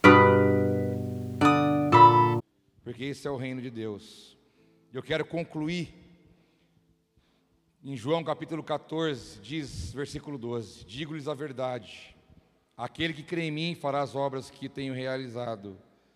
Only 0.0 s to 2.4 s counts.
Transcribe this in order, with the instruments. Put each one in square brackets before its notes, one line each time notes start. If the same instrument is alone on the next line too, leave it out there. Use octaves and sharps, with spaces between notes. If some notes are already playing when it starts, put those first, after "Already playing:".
[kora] G2 B2 [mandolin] A#4 B4 D#6
[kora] D3 [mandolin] D5 D#6
[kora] A#2 [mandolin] A4 B5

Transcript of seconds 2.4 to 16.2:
Porque esse é o reino de Deus. Eu quero concluir em João capítulo 14, diz, versículo 12: Digo-lhes a verdade, aquele que crê em mim fará as obras que tenho realizado,